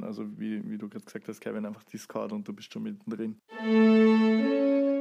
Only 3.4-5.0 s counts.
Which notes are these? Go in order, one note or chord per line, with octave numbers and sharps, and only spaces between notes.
A3 A4
C#4 C#5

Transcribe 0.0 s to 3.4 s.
Also wie, wie du gerade gesagt hast, Kevin, einfach Discord und du bist schon mittendrin.